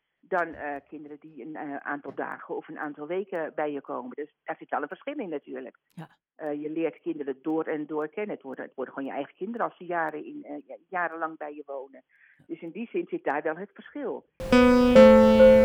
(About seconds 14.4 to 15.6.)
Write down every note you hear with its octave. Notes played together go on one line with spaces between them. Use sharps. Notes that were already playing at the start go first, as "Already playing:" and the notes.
Already playing: C5
B3 C5
A3 C5
C5